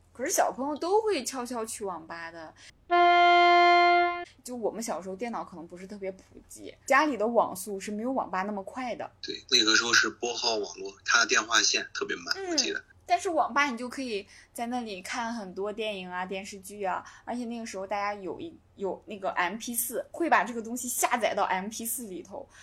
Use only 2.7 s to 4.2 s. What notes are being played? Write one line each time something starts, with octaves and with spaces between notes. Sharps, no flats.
F4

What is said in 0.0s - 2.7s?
可是小朋友都会悄悄去网吧的。